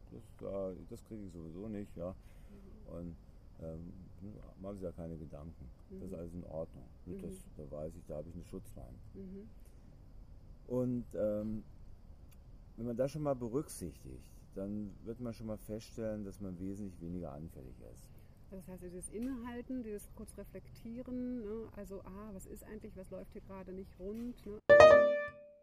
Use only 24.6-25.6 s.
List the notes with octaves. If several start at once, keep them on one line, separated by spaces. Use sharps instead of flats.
D5
D#5
D5